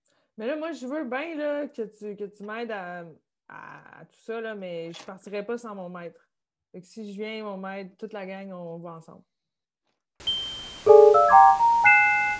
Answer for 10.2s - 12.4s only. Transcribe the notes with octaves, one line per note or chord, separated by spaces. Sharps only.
G7
G#4 A4 D5 G#5
D5 F5 E6
G5 A#5 C6 D6 G#6
A#5
G#5 F#6 C7 E7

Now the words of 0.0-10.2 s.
Mais là, moi, je veux bien là, que tu, que tu m'aides à, à- à tout ça, là, mais je partirai pas sans mon maître. Fait que si je viens, mon maître, toute la gang, on va ensemble.